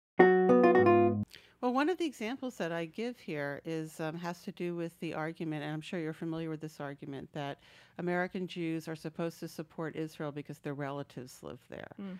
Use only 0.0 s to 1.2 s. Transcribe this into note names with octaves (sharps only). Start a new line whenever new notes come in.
F#3 F#4
B3
F4
G#2 F#4
F4